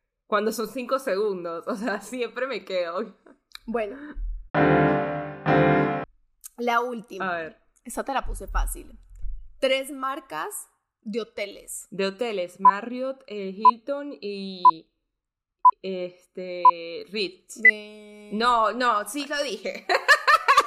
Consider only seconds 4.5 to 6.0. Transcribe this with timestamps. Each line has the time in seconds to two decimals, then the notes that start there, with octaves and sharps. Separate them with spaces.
4.55 D#2 D3 G3 C4 F4
5.46 D#2 D3 G3 C4 F4